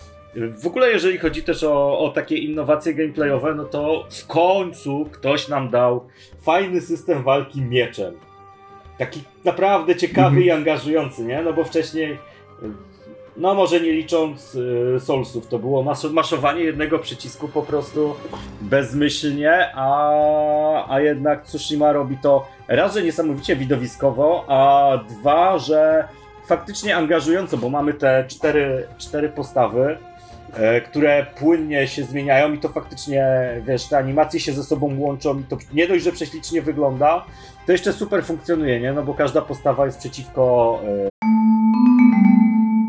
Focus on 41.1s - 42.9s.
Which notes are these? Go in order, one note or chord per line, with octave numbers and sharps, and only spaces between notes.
A3
B3
B3
A3
G3
A3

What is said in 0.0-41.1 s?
W ogóle jeżeli chodzi też o, o takie innowacje gameplayowe, no to w końcu ktoś nam dał fajny system walki mieczem. Taki naprawdę ciekawy Mhm. i angażujący, nie? No bo wcześniej, no może nie licząc yy, Soulsów, to było mas- maszowanie jednego przycisku po prostu bezmyślnie, a, a jednak Tsushima robi to raz, że niesamowicie widowiskowo, a dwa, że faktycznie angażująco, bo mamy te cztery, cztery postawy, e, które płynnie się zmieniają i to faktycznie, wiesz, te animacje się ze sobą łączą i to nie dość, że prześlicznie wygląda, to jeszcze super funkcjonuje, nie? No bo każda postawa jest przeciwko